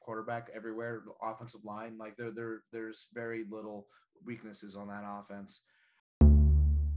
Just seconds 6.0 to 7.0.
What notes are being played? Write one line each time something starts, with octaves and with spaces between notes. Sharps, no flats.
D2